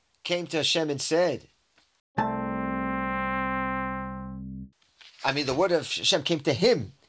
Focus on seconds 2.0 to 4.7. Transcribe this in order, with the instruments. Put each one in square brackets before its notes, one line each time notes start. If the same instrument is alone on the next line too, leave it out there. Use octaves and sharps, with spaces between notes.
[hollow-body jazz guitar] C2 A3 A5 [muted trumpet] C4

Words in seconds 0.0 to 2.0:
came to Hashem and said,